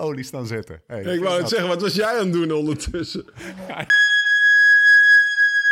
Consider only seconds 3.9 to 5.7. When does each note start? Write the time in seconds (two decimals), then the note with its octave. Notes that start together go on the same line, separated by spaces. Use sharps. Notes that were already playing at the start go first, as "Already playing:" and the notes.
Already playing: G#6
4.24 G#6